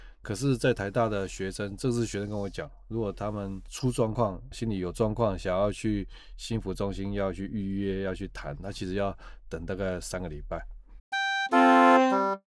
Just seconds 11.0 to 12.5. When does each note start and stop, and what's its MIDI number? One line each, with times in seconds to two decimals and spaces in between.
11.13 11.46 79
11.52 12.22 60
11.52 11.96 65
11.52 11.96 69
12.11 12.33 55